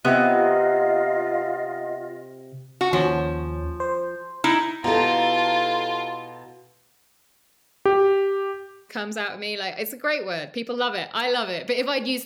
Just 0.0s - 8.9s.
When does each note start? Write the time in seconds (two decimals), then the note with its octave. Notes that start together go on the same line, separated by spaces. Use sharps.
0.05 C3 B3 D#4 F4 D#5 E5 F#5 D#6
2.81 F#4
2.93 D#2 F3 C#4
3.80 C5
4.44 D#4 E4
4.84 B2 E4 F4 G4 A4 A#5
7.85 G4